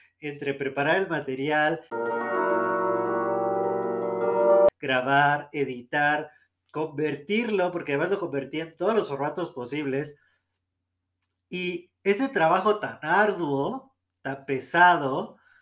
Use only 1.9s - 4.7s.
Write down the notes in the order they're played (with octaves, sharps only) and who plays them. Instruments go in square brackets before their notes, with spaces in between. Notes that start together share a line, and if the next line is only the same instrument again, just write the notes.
[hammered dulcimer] A#2 A#4
A#4
A#2
F#4
F#3
E4
A#2
F#3
A#2
F#4
A#2 G4
F#3
F#3
B4
A#2 A#4
A#2
F#3
G3 A#4
A#2
D5